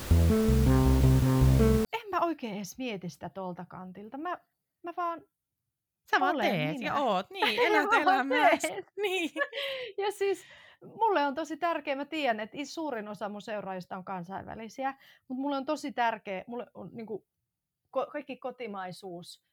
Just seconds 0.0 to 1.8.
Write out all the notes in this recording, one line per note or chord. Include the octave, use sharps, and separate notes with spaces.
E2
A3
C2
C3
C2
C3
C3
C2
A3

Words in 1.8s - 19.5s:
en mä oikein edes mieti sitä tuolta kantilta. Mä, mä vaan Sä vaan teet minä. ja oot, niin, elät. Niin. ja siis mulle on tosi tärkeää, mä tiedän, että suurin osa mun seuraajista on kansainvälisiä, mutta mulle on tosi tärkeää, mulle on niin kuin, kaikki kotimaisuus